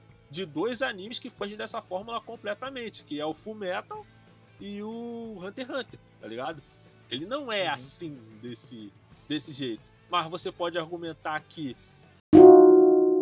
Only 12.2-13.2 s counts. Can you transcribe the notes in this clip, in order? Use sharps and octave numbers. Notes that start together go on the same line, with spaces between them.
D#4 F4 F#4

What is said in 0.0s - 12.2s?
de dois animes que fogem dessa fórmula completamente, que é o Full Metal e o Hunter x Hunter, tá ligado? Ele não é Uhum. assim desse, desse jeito. Mas você pode argumentar que,